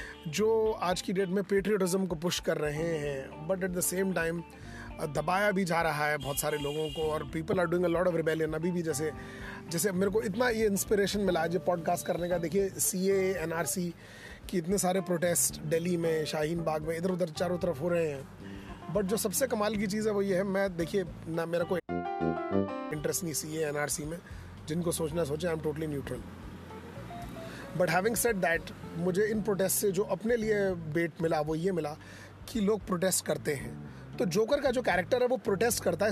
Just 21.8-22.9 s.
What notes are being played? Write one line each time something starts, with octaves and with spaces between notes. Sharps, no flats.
F2 F4 F5
G4 G5
E2 F4 F5
E4 E5
G2 D4 D5
C4 C5